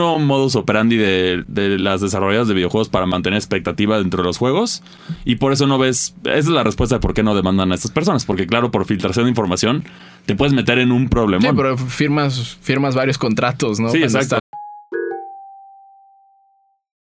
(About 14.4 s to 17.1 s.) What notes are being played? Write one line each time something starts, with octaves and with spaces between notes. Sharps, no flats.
G#5
F4 G4 A4 A#4 F#6 G#6
G5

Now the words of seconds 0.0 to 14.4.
nuevo modus operandi de, de las desarrolladoras de videojuegos para mantener expectativa dentro de los juegos. Y por eso no ves. Esa es la respuesta de por qué no demandan a estas personas. Porque, claro, por filtración de información, te puedes meter en un problema. Sí, pero firmas, firmas varios contratos, ¿no? Sí, Cuando exacto,